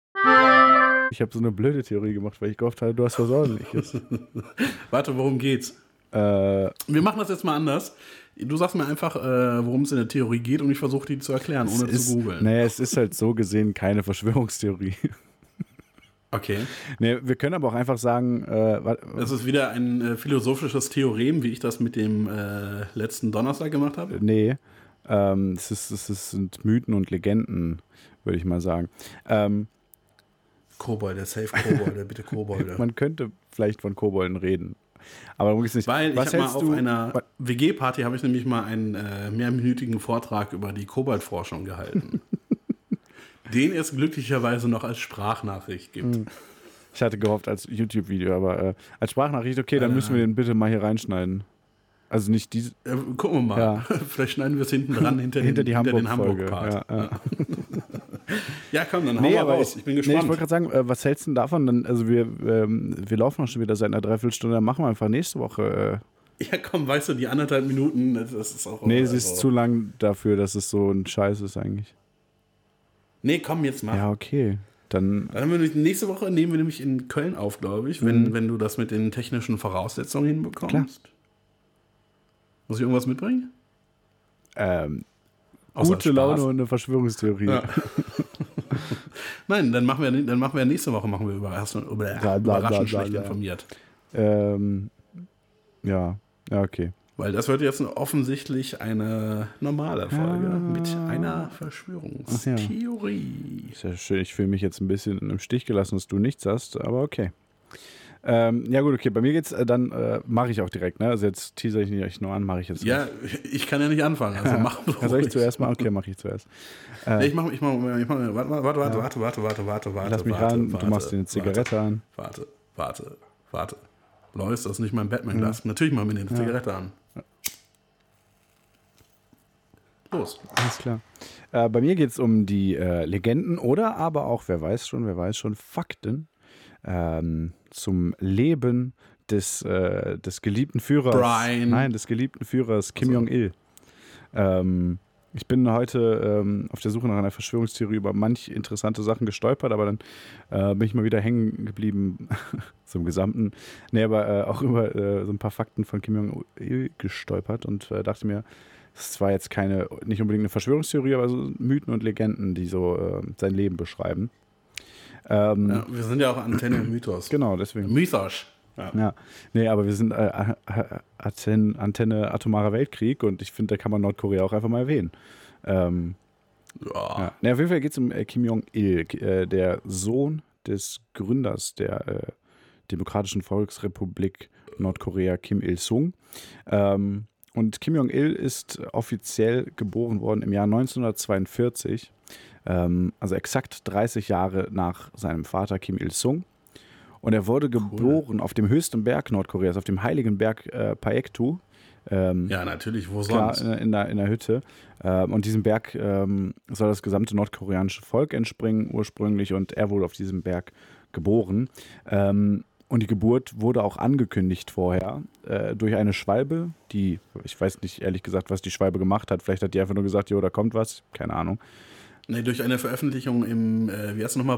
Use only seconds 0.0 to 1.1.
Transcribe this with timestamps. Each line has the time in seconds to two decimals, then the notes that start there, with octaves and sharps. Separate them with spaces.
0.16 G4
0.25 C4 A4
0.36 C5
0.43 E5
0.48 D5
0.58 E5
0.70 E5
0.75 D5
0.80 C5